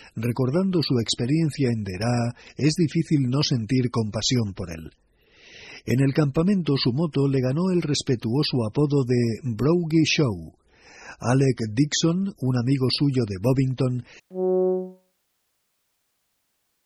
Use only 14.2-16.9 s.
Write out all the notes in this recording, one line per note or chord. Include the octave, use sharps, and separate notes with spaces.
F#3